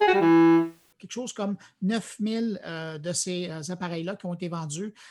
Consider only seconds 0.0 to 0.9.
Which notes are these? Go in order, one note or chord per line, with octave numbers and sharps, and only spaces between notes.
G#4
F#4
G3
E3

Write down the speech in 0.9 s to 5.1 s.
quelque chose comme 9000 euh, de ces euh, appareils-là qui ont été vendus.